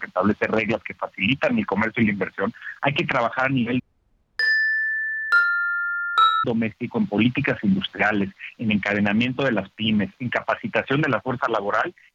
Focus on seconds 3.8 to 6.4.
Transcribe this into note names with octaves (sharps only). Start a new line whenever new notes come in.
A6
F6
E6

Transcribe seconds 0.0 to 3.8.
que establece reglas que facilitan el comercio y la inversión, hay que trabajar a nivel